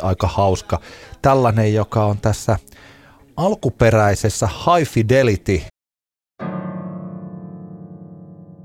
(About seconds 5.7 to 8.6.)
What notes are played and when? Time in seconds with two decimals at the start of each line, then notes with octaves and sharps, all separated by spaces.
6.39 F#2 A2 D3 D#3 F3 F#3